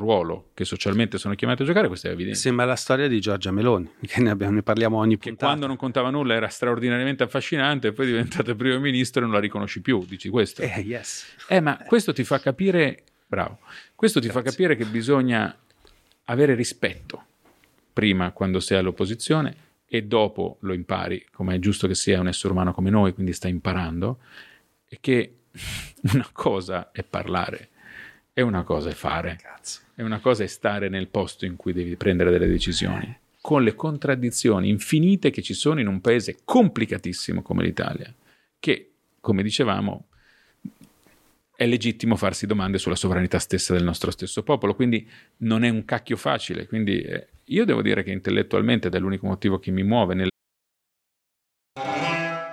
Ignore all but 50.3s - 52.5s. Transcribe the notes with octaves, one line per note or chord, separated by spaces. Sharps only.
C3
G2
C#3
E3